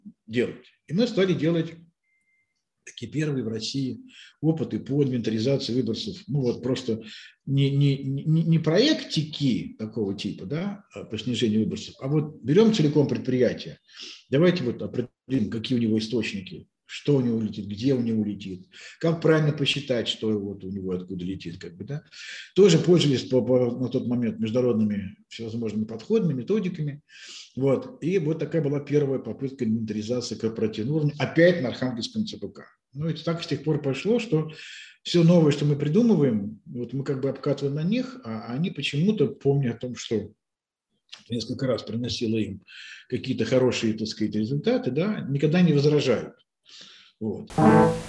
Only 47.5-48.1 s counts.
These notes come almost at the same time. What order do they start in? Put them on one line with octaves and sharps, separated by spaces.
D#3 A2 A3 E3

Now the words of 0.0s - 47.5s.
делать. И мы стали делать такие первые в России опыты по инвентаризации выбросов. Ну вот просто не, не, не, не проектики такого типа, да, а по снижению выбросов, а вот берем целиком предприятие. Давайте вот определим, какие у него источники что у него летит, где у него летит, как правильно посчитать, что вот у него откуда летит, как бы, да. Тоже пользовались по, по, на тот момент международными всевозможными подходами, методиками. Вот. И вот такая была первая попытка инвентаризации корпоративного уровня, опять на Архангельском ЦПК. Ну, это так с тех пор пошло, что все новое, что мы придумываем, вот мы как бы обкатываем на них, а они почему-то, помня о том, что несколько раз приносило им какие-то хорошие, так сказать, результаты, да, никогда не возражают. Вот.